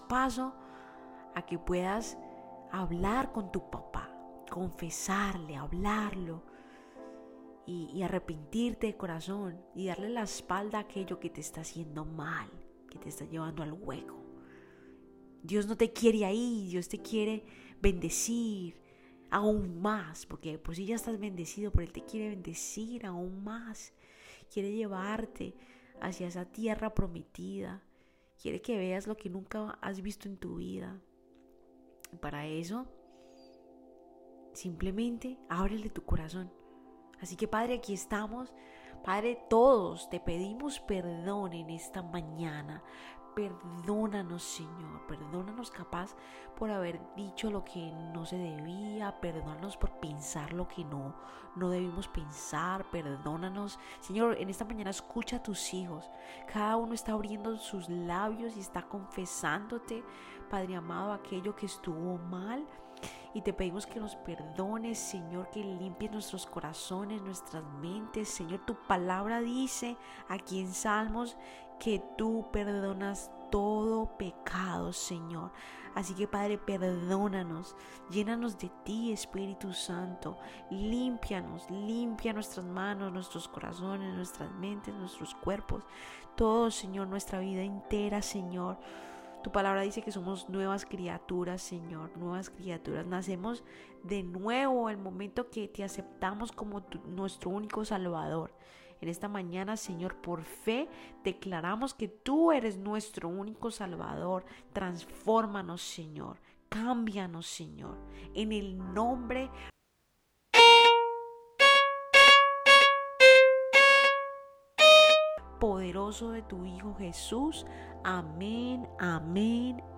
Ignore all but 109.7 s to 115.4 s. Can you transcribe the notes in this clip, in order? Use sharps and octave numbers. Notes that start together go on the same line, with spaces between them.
A#4
C#5
C#5
C#5
C5
C#5
D#5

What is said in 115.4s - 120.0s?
poderoso de tu Hijo Jesús. Amén, amén